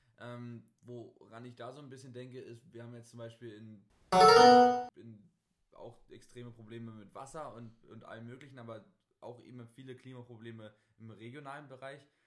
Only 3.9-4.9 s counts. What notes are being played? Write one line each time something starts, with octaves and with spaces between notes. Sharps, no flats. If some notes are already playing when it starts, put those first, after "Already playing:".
F#3
A4
A#4
B3